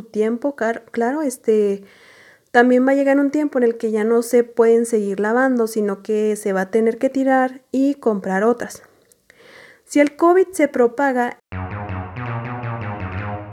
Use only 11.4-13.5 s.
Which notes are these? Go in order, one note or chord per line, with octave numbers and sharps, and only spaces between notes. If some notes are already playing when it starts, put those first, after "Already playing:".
F#2
G#2
F#2
B2
A#2
B2
A#2
G#2
F#2
F#2
G#2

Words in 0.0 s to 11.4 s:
tiempo, claro, este, también va a llegar un tiempo en el que ya no se pueden seguir lavando, sino que se va a tener que tirar y comprar otras. Si el COVID se propaga